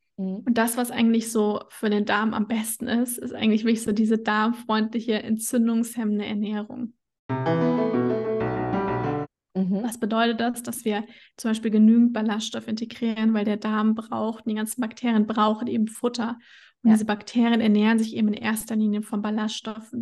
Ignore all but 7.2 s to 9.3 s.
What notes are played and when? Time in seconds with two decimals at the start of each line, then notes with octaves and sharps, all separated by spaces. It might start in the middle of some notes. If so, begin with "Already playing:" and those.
7.29 C3
7.46 E3
7.61 B3
7.77 A3
7.93 B2
8.09 A3
8.25 A3
8.40 B1
8.56 B1
8.73 G3
8.87 B1
9.03 D3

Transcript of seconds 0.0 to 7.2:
Mhm. Und das, was eigentlich so für den Darm am besten ist, ist eigentlich wirklich so diese darmfreundliche, entzündungshemmende Ernährung.